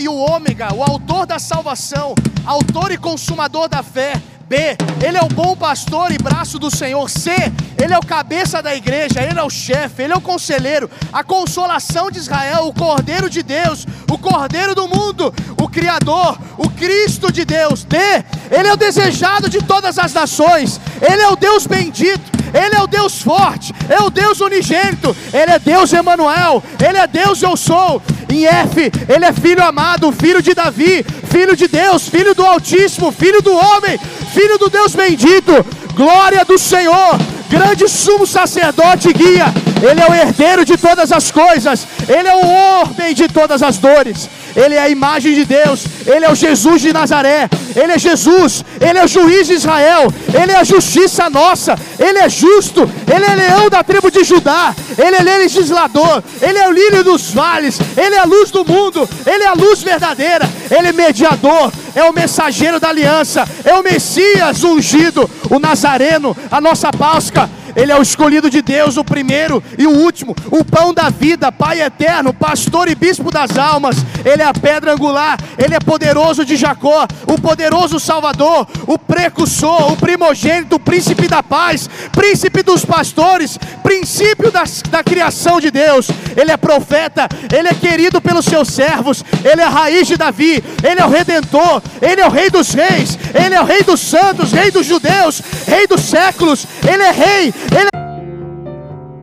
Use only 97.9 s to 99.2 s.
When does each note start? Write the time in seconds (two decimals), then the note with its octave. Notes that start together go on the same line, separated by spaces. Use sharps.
97.93 D2 F5
98.18 F3
98.41 D2
98.66 C3 D5
98.90 D2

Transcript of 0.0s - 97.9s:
e o Ômega, o autor da salvação, autor e consumador da fé. B, ele é o bom pastor e braço do Senhor. C, ele é o cabeça da igreja, ele é o chefe, ele é o conselheiro, a consolação de Israel, o cordeiro de Deus, o cordeiro do mundo, o criador, o Cristo de Deus. D, ele é o desejado de todas as nações, ele é o Deus bendito. Ele é o Deus forte, é o Deus unigênito, Ele é Deus Emanuel, Ele é Deus eu sou. Em F, Ele é filho amado, filho de Davi, filho de Deus, filho do Altíssimo, filho do homem, filho do Deus bendito, glória do Senhor, grande sumo sacerdote guia, Ele é o herdeiro de todas as coisas, Ele é o homem de todas as dores. Ele é a imagem de Deus, Ele é o Jesus de Nazaré, Ele é Jesus, Ele é o juiz de Israel, Ele é a justiça nossa, Ele é justo, Ele é leão da tribo de Judá, Ele é legislador, Ele é o lírio dos vales, Ele é a luz do mundo, Ele é a luz verdadeira, Ele é mediador, é o mensageiro da aliança, é o Messias ungido, o Nazareno, a nossa Páscoa. Ele é o escolhido de Deus, o primeiro e o último, o pão da vida, Pai eterno, pastor e bispo das almas. Ele é a pedra angular, ele é poderoso de Jacó, o poderoso Salvador, o precursor, o primogênito, o príncipe da paz, príncipe dos pastores, princípio das, da criação de Deus. Ele é profeta, ele é querido pelos seus servos, ele é a raiz de Davi, ele é o redentor, ele é o rei dos reis, ele é o rei dos santos, rei dos judeus, rei dos séculos, ele é rei, ele